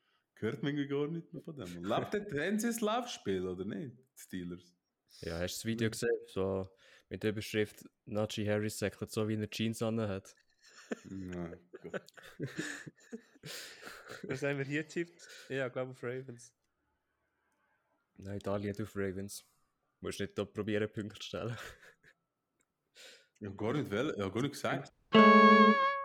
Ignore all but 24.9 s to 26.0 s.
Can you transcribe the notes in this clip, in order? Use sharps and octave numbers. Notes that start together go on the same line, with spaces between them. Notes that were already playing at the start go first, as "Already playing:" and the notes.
G#3 A3 C#5